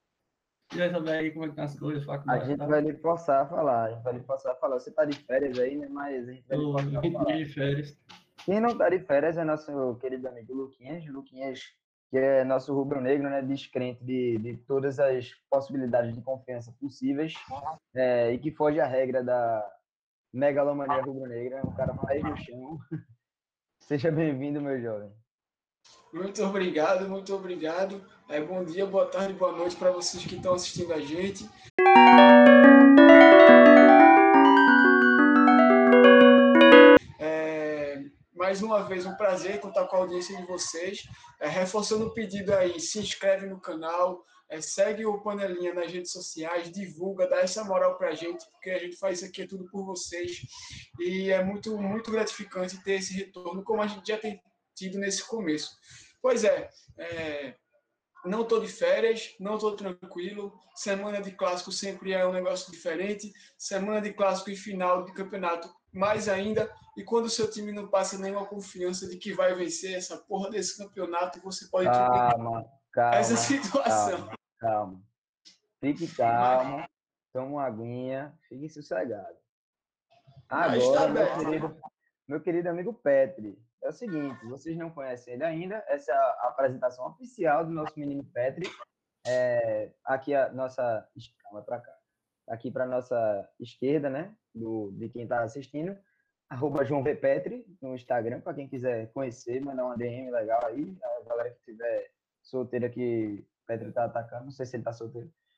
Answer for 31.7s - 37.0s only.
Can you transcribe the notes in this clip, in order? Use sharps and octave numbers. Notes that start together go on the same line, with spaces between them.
F#4
G5
B3 A#5
F#5
B3
D5
B3 D5
B3 C#5
C#4
C#4
E4 D5
E5
E4
F#5
F#4 D5
E5
B3 D5
D4 E5
F#5
F#4
G5
E4 G5
G4
C#4 A#5
B5
C#4
G6
B3 F#6
G6
F#4
B3 F#6
D4
B3 E6
F#5
B3
E5
G4
B3
B4
B3 C#5
B3 C#5
B3
E4
C#5
D4 B4